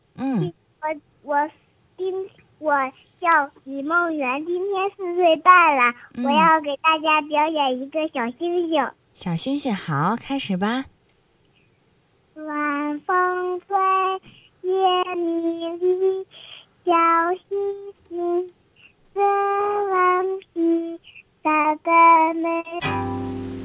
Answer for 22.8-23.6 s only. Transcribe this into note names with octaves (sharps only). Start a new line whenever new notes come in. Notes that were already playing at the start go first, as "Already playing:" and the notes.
G2 F3 C4 G5 G#5 B5